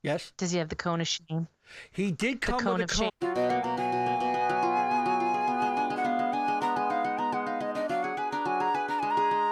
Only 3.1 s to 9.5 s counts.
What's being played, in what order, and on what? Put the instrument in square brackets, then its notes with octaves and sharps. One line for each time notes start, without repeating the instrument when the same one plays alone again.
[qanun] F#3 [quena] F4
[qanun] B2 [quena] D#5
[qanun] A#3 [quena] F#5
[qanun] B2 [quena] A#5
[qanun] F#3 [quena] G#5
[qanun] B2
A#3
B2
B3
F#3
F4
G#4
B3
F#3
F4
G#4
B3
G#3
D4
G#3
[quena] F#5
[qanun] B3 [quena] F5
[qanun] G#3
[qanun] D4 [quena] G#5
[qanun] G#3
[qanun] B3 [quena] A#5
[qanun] G#3 [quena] G#5
[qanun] D#4 [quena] F5
[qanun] G#3 [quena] F#5
[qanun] B3 [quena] A#5
[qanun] G#3 [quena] F#5
[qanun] D#4 [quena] F5
[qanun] G#3 [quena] D#5
[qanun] D4 [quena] D#5
[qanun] F#3 [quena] F5
[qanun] G#4 [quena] F#5
[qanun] B4 [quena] G#5
[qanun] D4 [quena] A#5
[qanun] F#3 [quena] G#5
[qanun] G#4 [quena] A#5
[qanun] B4 [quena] G#5
[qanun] D4 [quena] A#5
[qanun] G#3 [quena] G#5
[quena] A#5
[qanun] G#4
G#3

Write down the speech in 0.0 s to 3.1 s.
Yes, Does he have the cone of shame? he did come cone with a shame.